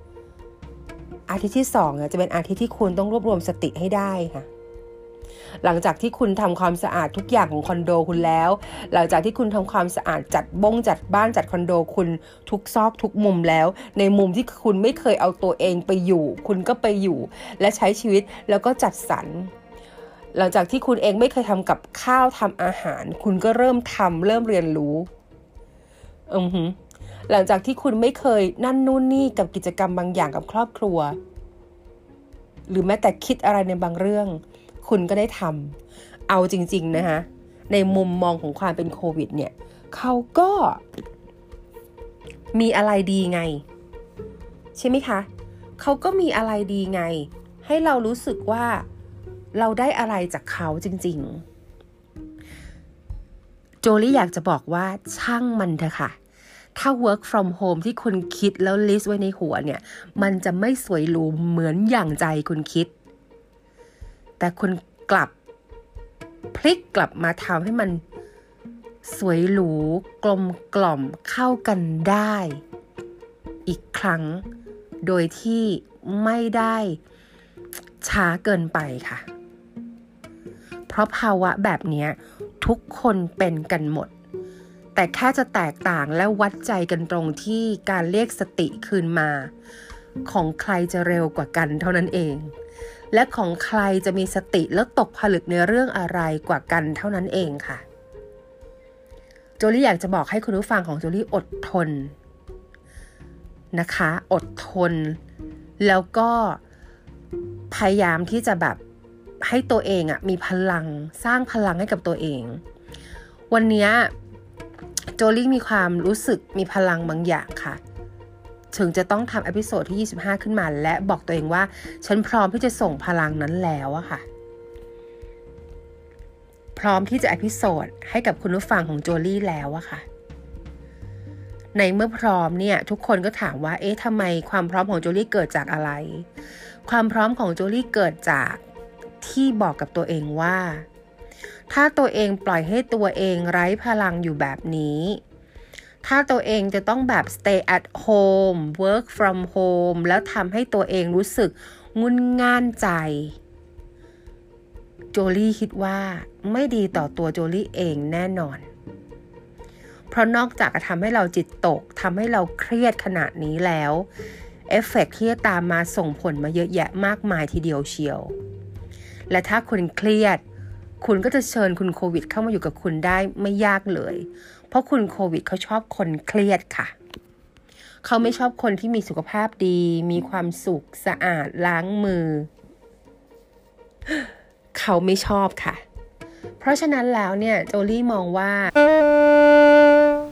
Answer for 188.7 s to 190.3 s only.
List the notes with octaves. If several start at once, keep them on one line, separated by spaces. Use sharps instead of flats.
D4
D#4
D4